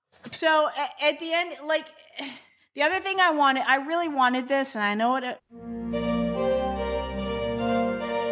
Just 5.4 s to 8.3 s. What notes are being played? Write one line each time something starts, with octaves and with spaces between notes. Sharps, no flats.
C2 A#2 F3 A#3
A#4 D5
C2 C3 G3 G4 C5
A#4 D5
A#2 G3 A#3 A#4 D5
C5 F5
A#3 A#4 D5